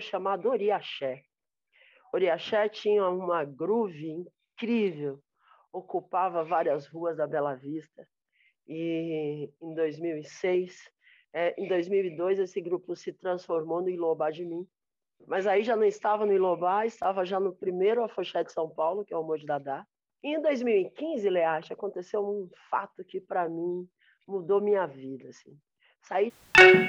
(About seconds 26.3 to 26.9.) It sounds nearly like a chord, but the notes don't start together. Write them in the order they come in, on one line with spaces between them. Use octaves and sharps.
A5 F#4 C#5